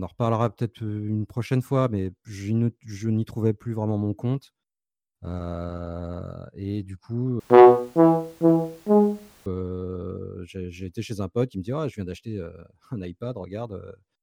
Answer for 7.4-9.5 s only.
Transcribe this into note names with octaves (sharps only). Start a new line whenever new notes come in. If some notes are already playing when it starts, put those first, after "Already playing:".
B2
E3
E3
G#3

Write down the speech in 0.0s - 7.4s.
on en reparlera peut-être une prochaine fois, mais je n'y trouvais plus vraiment mon compte. Euh, et du coup,